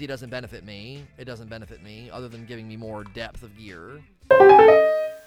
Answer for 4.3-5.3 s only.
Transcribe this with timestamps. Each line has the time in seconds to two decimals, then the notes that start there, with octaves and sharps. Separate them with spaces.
4.31 C5
4.40 G4
4.49 G#5
4.59 A4
4.68 D#5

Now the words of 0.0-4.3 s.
it doesn't benefit me. It doesn't benefit me, other than giving me more depth of gear.